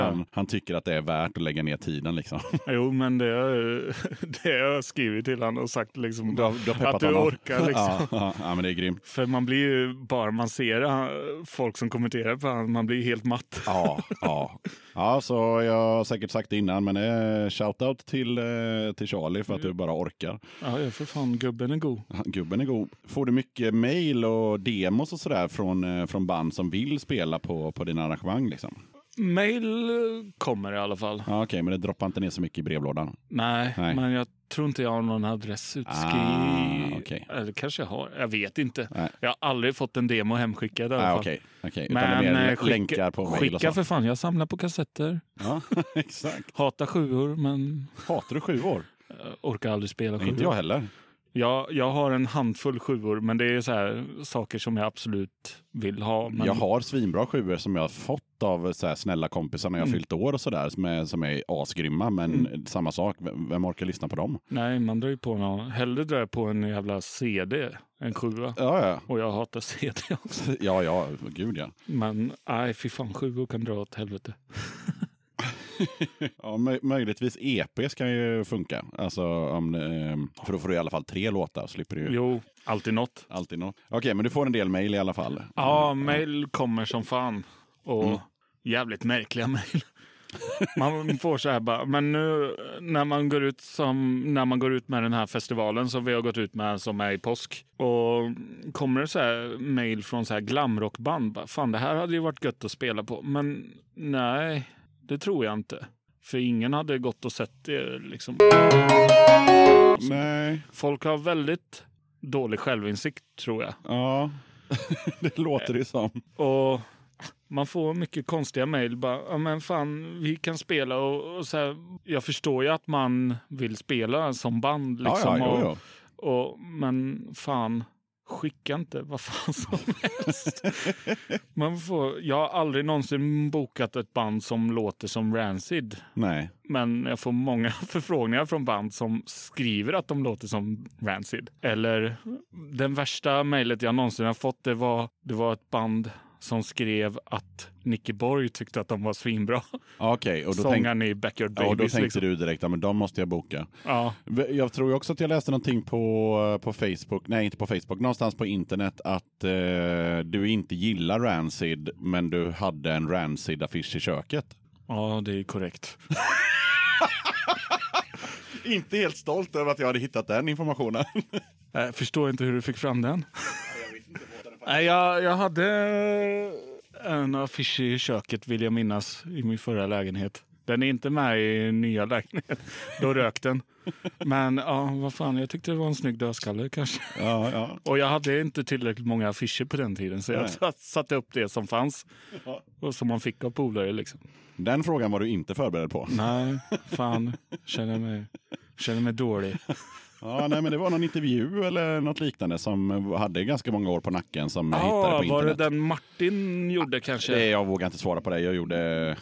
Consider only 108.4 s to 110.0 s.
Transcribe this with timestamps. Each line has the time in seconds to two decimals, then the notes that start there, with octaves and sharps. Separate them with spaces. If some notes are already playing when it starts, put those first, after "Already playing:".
Already playing: G#3
108.51 E3
108.71 C#3
108.89 D#4
109.09 D#4
109.27 C#4
109.47 F#4
109.66 G#3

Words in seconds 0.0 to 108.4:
Han, han tycker att det är värt att lägga ner tiden. Liksom. Jo, men det, det har jag skrivit till honom och sagt liksom. Du har, du har att du honom. orkar liksom. ja, ja, men det är grymt. För man blir ju, bara man ser eh, folk som kommenterar på honom, man blir helt matt. Ja, ja. ja, så jag har säkert sagt det innan, men eh, shoutout till, eh, till Charlie för att du bara orkar. Ja, ja, för fan, gubben är god. Gubben är god. Får du mycket mail och demos och sådär från, eh, från band som vill spela på, på dina arrangemang? Liksom? Mail eh, kommer i alla fall. Ja, Okej, men det droppar inte ner så mycket i brevlådan. Nej, Nej. men jag tror inte jag har någon adress utskriven. Ah, okej. Eller kanske jag har. Jag vet inte. Nej. Jag har aldrig fått en demo hemskickad i alla Ah, fall. Okej. Utan Men eh, skicka, skicka för fan. Jag samlar på kassetter. Ja, exakt. Hatar sjuor, men Hatar du sju år? jag orkar aldrig spela Nej, inte jag sjuor. heller. Jag, jag har en handfull sjuor, men det är så här saker som jag absolut vill ha. Men Jag har svinbra sjuor som jag har fått av så här snälla kompisar när jag Mm. fyllt år och sådär. Som är, som är asgrymma, men samma sak. Vem vem orkar lyssna på dem? Nej, man drar ju på någon. Hellre drar jag på en jävla CD än sjua. Ja, ja. Och jag hatar CD också. Ja, ja, gud ja. Men nej, fy fan, sjuor kan dra åt helvete. ja möj- möjligtvis EPs kan ju funka. Alltså, om, eh, för då får du i alla fall tre låtar. Slipper du Jo, alltid något. alltid något. Okej, men du får en del mail i alla fall. Ja, mail kommer som fan. Och Mm. jävligt märkliga mail. Man får så här bara, men nu när man går ut som, när man går ut med den här festivalen som vi har gått ut med som är i påsk. Och kommer det så här mail från så här glamrockband. Bara, Fan, det här hade ju varit gött att spela på. Men nej, det tror jag inte. För ingen hade gått och sett det liksom.